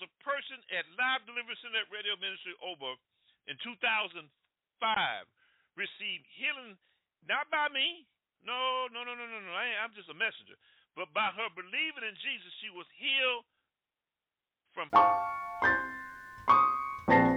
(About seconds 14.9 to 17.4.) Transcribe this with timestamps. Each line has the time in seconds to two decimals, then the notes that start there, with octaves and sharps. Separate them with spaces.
14.93 F5 G5 A5 C#6 D6
15.62 C6 G6 A6
16.48 C6 C#6 D#6
17.08 A#1 C4 B4 A5 A#6 C7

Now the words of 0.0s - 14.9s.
a person at Live Deliverance in that radio ministry over in 2005 received healing not by me. No, no, no, no, no, no. I, I'm just a messenger. But by her believing in Jesus, she was healed from